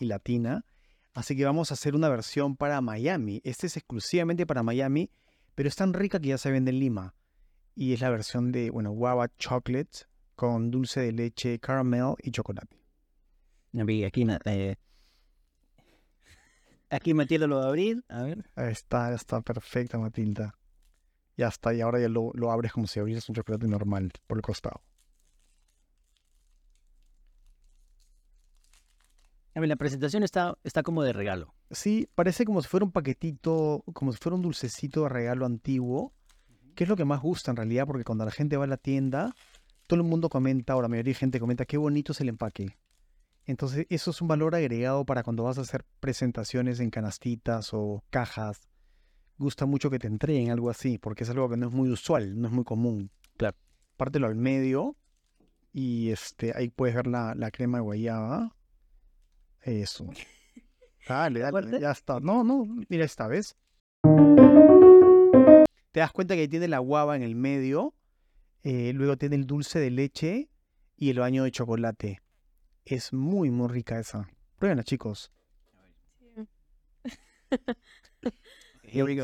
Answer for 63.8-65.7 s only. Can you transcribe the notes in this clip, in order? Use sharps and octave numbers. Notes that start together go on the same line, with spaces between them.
D#3
D4
C4
D4
D#4
F#4
F#4
F#4
C4
D#4